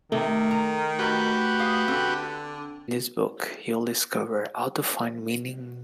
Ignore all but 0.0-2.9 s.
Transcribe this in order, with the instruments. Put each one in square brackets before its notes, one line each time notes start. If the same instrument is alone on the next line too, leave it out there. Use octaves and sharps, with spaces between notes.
[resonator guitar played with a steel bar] C3 [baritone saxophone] D#3 [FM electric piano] A3
[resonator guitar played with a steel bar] A#5
[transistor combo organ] F#4 G4 B4
[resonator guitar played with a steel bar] G#4 F5
[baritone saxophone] D3 [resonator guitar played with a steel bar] C4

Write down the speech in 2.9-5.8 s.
this book, you'll discover how to find meaning